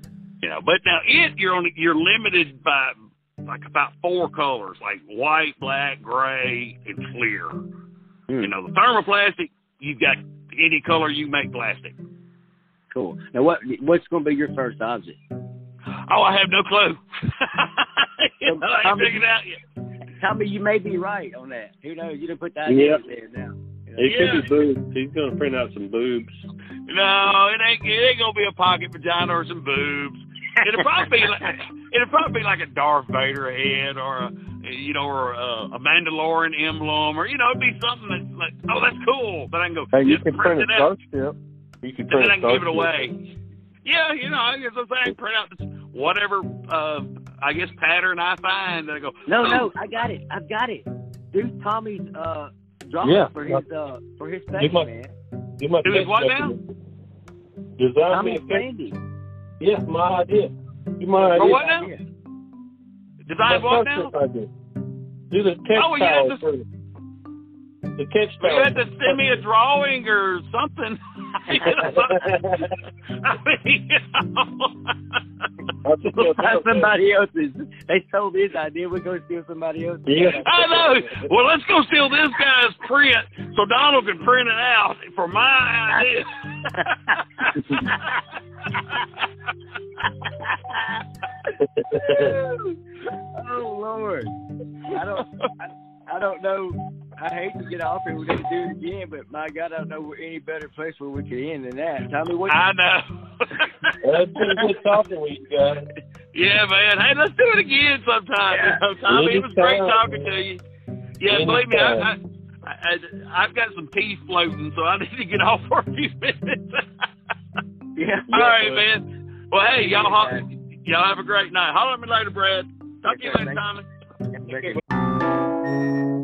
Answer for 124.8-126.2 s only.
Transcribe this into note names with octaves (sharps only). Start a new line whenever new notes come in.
B1 C3 A5 D6
E3 C#4 E4 A5
C#3 A#6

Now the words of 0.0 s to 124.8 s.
You know, but now it you're only you're limited by like about four colors, like white, black, gray, and clear. Hmm. You know, the thermoplastic you've got any color you make plastic. Cool. Now, what what's going to be your first object? Oh, I have no clue. you know, I How ain't many- figured it out yet. Tell me you may be right on that. Who knows? You didn't put that idea Yeah. there now. It Yeah. could be boobs. He's going to print out some boobs. No, it ain't. It ain't gonna be a pocket vagina or some boobs. it'll probably be like it'll probably be like a Darth Vader head or a you know or a, a Mandalorian emblem or you know it'd be something that's like oh that's cool, but I can go Hey, you can print print a it out starship. You can and print then I a can give it starship. away. Yeah, you know, I guess I'm saying print out this, whatever uh I guess pattern I find and I go No, "Oh, no, I got it. I've got it. Do Tommy's uh drawing Yeah. for his uh for his You face, must- man. You might Do his what now? to me. Design me Tommy a Yeah, my idea. You my For idea. what now? Yeah. Design what now? Do the textile. Oh, to- for the- the Well, textile. you had to send me a drawing or something. You know, I mean, you know. I'll just We'll go find down there. somebody else's. They stole this idea. We're going to steal somebody else's. Yeah. I know. Well, let's go steal this guy's print so Donald can print it out for my idea. oh Lord, I don't, I, I don't know. I hate to get off here. We got to do it again, but my God, I don't know any better place where we could end than that. Tommy, what? I know. Well, It's been good talking with you guys. yeah, man. Hey, let's do it again sometime. Yeah. You know, Tommy, it was great Anytime. talking to you. Yeah, believe me, I, I, Anytime. I, I, I've got some peas floating, so I need to get off for a few minutes. yeah. All right, man. Well, hey, y'all, ho- y'all have a great night. Holler at me later, Brad. Talk to you later, Tommy. Goodbye.